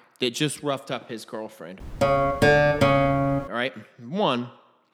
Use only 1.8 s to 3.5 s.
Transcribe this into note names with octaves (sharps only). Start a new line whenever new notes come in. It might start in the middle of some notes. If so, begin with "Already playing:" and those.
C#3
D3
C#3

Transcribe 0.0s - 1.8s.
that just roughed up his girlfriend?